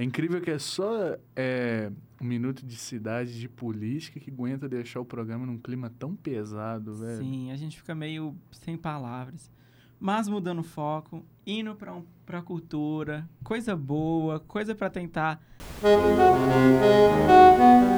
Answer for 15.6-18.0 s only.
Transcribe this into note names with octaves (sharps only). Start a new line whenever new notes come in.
G#3
F2
F#4
C3
C3
G#3
D#2
F#4
B3
G3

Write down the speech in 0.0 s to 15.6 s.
É incrível que é só é, um minuto de cidade de política que aguenta deixar o programa num clima tão pesado, velho. Sim, a gente fica meio sem palavras. Mas mudando o foco, indo pra, um, pra cultura, coisa boa, coisa pra tentar